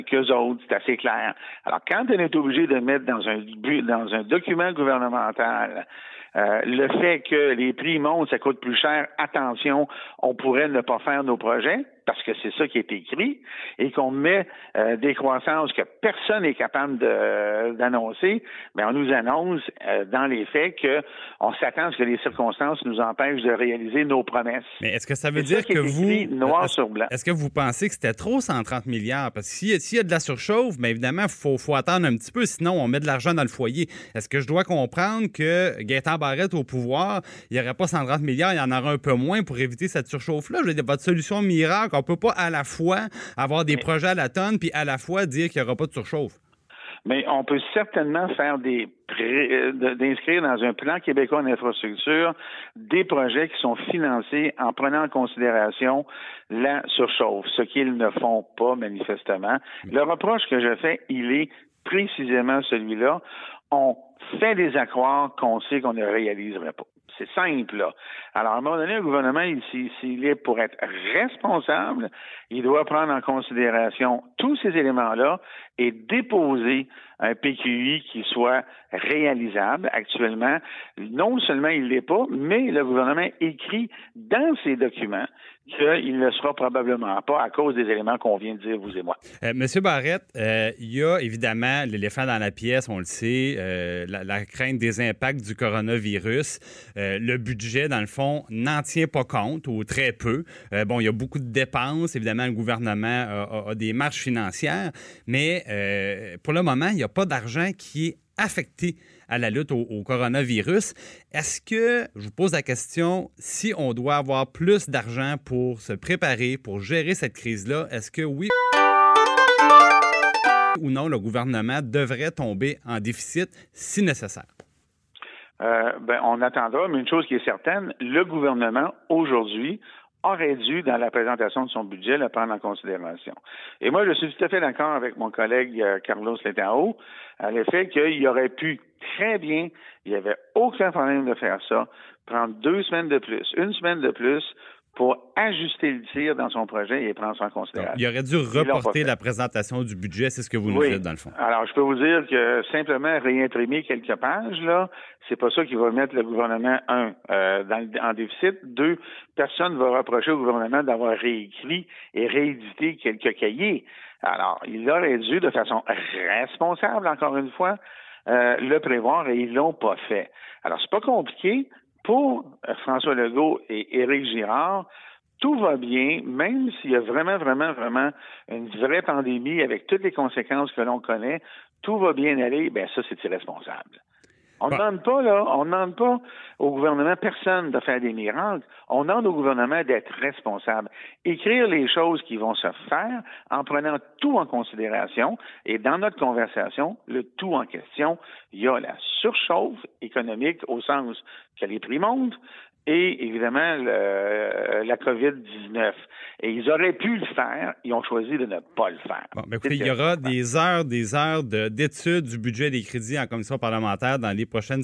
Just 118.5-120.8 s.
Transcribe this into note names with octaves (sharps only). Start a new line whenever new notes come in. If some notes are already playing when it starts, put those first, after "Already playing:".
Already playing: B4
D4 G4
A4
C5
C5
B4
D4 A4 C5
D5
F5
G5
F5
E5
G5
A5
B3 E4 G4 G5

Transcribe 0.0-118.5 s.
qu'eux autres, c'est assez clair. Alors, quand on est obligé de mettre dans un dans un document gouvernemental euh, le fait que les prix montent, ça coûte plus cher, attention, on pourrait ne pas faire nos projets, parce que c'est ça qui est écrit, et qu'on met euh, des croissances que personne n'est capable de- d'annoncer, mais on nous annonce euh, dans les faits que on s'attend à ce que les circonstances nous empêchent de réaliser nos promesses. Mais est-ce que ça veut ça dire que vous. noir est-ce- sur blanc. Est-ce que vous pensez que c'était trop 130 milliards? Parce que s'il y a de la surchauffe, bien évidemment, il faut, faut attendre un petit peu, sinon on met de l'argent dans le foyer. Est-ce que je dois comprendre que Gaétan Barrette au pouvoir, il n'y aurait pas 130 milliards, il y en aura un peu moins pour éviter cette surchauffe-là? Je veux dire, votre solution miracle, on peut pas à la fois avoir des projets à la tonne puis à la fois dire qu'il n'y aura pas de surchauffe. Mais on peut certainement faire des euh, d'inscrire dans un plan québécois d'infrastructure des projets qui sont financés en prenant en considération la surchauffe, ce qu'ils ne font pas manifestement. Le reproche que je fais, il est précisément celui-là. On fait des accroires qu'on sait qu'on ne réaliserait pas. C'est simple. Alors, à un moment donné, le gouvernement, il- s'il s'il est pour être responsable, il doit prendre en considération tous ces éléments-là et déposer un PQI qui soit réalisable. Actuellement, non seulement il l'est pas, mais le gouvernement écrit dans ses documents qu'il ne le sera probablement pas à cause des éléments qu'on vient de dire, vous et moi. Euh, Monsieur Barrette, euh, il y a évidemment l'éléphant dans la pièce, on le sait, euh, la, crainte des impacts du coronavirus. Euh, le budget, dans le fond, n'en tient pas compte ou très peu. Bon, il y a beaucoup de dépenses. Évidemment, le gouvernement a, des marges financières, mais pour le moment, il n'y a pas d'argent qui est affecté à la lutte au, coronavirus. Est-ce que, je vous pose la question, si on doit avoir plus d'argent pour se préparer, pour gérer cette crise-là, est-ce que oui